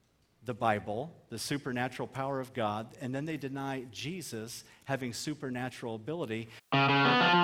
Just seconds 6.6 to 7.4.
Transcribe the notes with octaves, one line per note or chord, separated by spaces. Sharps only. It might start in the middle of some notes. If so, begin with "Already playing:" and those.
C#3
C#3
B3
F3 F4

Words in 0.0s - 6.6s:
the Bible, the supernatural power of God, and then they deny Jesus having supernatural ability.